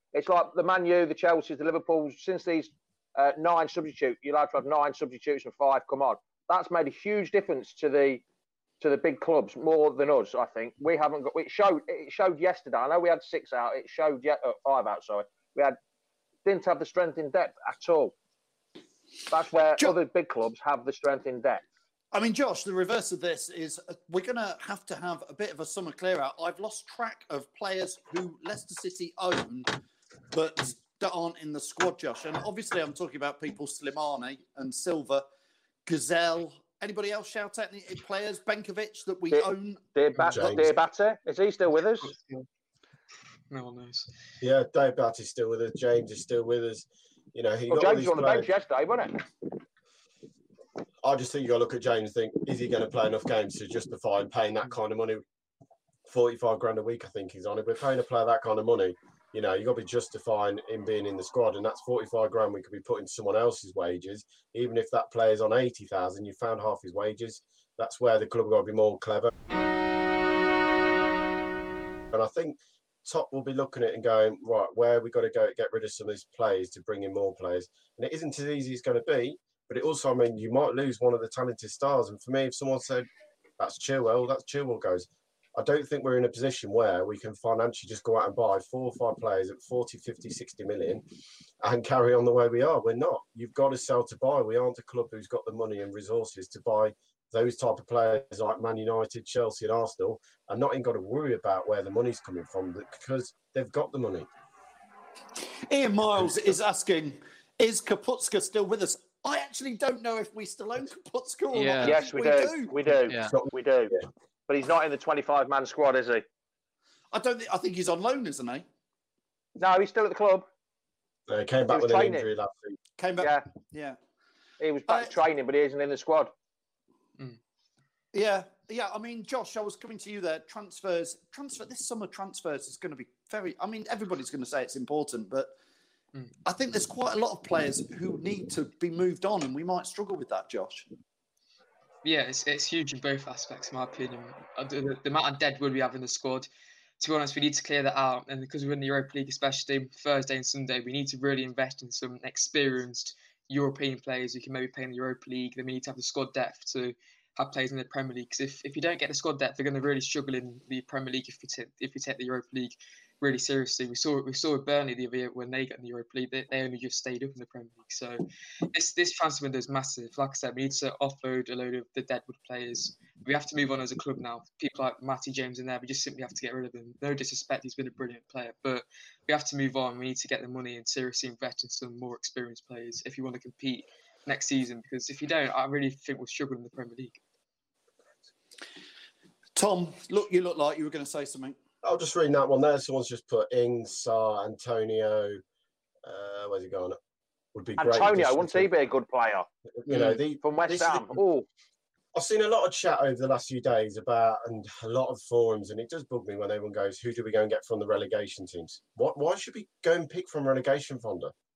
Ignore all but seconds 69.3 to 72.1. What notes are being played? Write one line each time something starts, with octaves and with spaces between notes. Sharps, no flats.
F#3 D#4 F#4